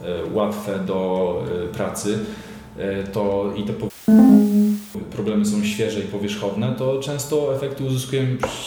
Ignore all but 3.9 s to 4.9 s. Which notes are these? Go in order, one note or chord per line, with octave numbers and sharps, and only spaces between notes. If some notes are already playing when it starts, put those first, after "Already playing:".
A3
C4
G#3